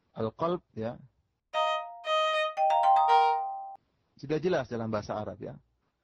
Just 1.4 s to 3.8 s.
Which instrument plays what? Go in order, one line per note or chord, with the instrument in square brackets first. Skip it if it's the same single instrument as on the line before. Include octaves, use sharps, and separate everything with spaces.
[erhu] D#5 [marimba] F5 A#5
[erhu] D#5
[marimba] D#5 G5
F5 A#5
G5 C6
A#5 D#6
[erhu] A#4 [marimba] G5 C6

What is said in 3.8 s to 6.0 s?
sudah jelas dalam bahasa Arab ya.